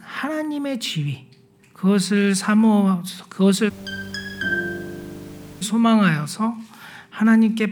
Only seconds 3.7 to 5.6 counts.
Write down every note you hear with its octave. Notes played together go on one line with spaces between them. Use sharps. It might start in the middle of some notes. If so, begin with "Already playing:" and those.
Already playing: G1 G2 G3
G6
G#6
G1 G2 F3 C4 F4 G6